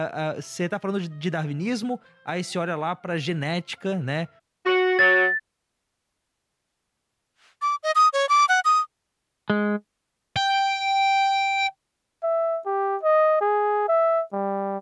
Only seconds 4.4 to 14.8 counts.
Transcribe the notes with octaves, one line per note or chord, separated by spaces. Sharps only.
F#4
F#3 A6
D6
D#5
D#6
C#5
D6
F#5
D#6
G#3
G5
E5
G4
D#5
G#4
E5
G3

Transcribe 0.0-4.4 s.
você tá falando de, de, darwinismo, aí você olha lá pra genética, né?